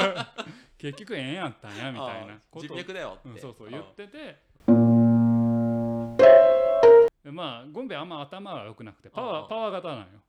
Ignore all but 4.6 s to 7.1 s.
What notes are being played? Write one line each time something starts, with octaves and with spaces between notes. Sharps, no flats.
A#2
C5 C#5 E5
A#4